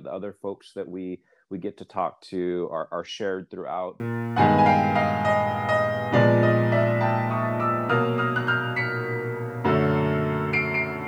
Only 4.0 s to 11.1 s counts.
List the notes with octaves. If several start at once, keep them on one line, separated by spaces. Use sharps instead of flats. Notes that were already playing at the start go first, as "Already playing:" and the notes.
Already playing: A#2 A#3
G2 D#3 G#3 B3 F#5 G#5
G#5
F5 G5
D#5 F5
D#5
D#5
A#2 F3 G#3 B3 D5
D#5
D5 E5
G5 A5
C#6 D#6
D6 E6
B2 F#3 A#3 D#6 F6
D#6 F6
F#6
F6 G6
B6 C#7
F#2 D3 F#3 A3
C7 D7
C7 D7